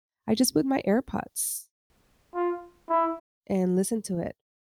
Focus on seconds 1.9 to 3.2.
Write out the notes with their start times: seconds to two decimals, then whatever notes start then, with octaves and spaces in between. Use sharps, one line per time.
2.35 F4
2.89 E4